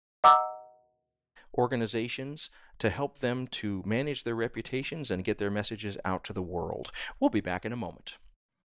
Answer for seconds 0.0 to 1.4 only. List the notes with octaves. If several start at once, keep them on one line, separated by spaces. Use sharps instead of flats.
D#5 F#5 A#5 D6 E6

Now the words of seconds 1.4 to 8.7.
organizations to help them to manage their reputations and get their messages out to the world. We'll be back in a moment.